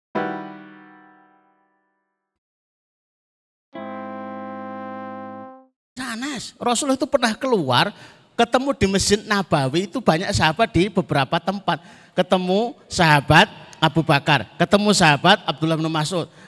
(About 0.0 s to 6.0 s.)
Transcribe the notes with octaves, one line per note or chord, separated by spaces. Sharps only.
D#3 G3 E4 F#4 B4
G#2 C4 E4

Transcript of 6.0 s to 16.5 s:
sanes. Rasulullah itu pernah keluar ketemu di Masjid Nabawi itu banyak sahabat di beberapa tempat. Ketemu sahabat Abu Bakar, ketemu sahabat Abdullah bin Mas'ud,